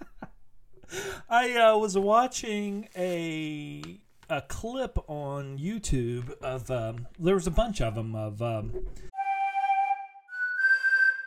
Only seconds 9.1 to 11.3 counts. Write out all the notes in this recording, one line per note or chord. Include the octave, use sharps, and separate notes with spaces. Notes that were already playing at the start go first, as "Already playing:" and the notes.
G5
F#6
G6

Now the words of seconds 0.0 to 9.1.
I uh, was watching a a clip on YouTube of um, there was a bunch of them of um,